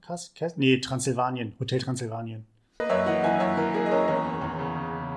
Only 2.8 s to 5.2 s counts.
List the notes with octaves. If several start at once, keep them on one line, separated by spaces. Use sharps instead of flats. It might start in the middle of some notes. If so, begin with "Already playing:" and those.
Already playing: A#3 B4 D#5
F#2 C#5 E5
E3 D#5 F#5
E3 E5 G#5
F#2 C#5 E5
E3 A#4
A#3 G#4
D#5
C#4 A#4 C#5
E2 A#4 C#5
E2
E2
C#3
C#3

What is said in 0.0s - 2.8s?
Krass, krass. Nee, Transsilvanien. Hotel Transsilvanien.